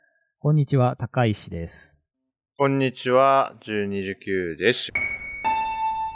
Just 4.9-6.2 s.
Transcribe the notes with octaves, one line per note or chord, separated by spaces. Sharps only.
C#7
A5